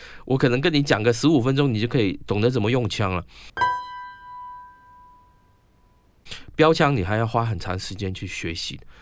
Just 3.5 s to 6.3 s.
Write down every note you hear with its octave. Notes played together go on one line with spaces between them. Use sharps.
B5 G6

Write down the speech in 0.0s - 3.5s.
我可能跟你讲个十五分钟，你就可以懂得怎么用枪了。